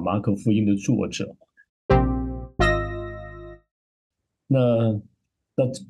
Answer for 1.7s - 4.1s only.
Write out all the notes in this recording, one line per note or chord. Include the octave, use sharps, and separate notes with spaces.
A#1 C3 C4 G4
G#1 F4 D#5 E6 A#6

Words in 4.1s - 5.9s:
那到